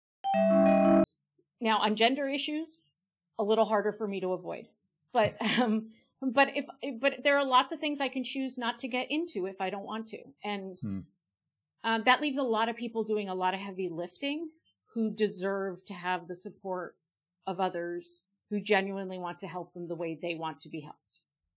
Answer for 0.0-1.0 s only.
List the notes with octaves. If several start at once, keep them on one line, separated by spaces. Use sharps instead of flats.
G5
G3 E5
C#4 E4
G3 D#5
C#4 E4